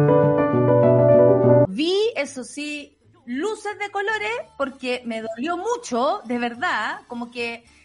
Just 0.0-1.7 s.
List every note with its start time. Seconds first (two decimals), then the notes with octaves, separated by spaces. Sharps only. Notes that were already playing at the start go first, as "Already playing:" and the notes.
Already playing: D3
0.08 D4 B4
0.23 D3
0.38 D4 D5
0.53 B2
0.68 D4 B4
0.83 B2 E5
0.99 D4 E5
1.08 D5
1.14 B2 B4
1.28 D4 G4
1.39 D4
1.43 B2
1.49 D4